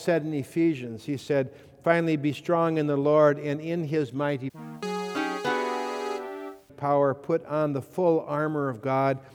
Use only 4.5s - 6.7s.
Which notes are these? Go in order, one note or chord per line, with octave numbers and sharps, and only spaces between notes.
D#3 A#3
F#3 G#4
C#4 D#4 G4
B3 D4 F#4 G4 E5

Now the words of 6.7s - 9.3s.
power. Put on the full armor of God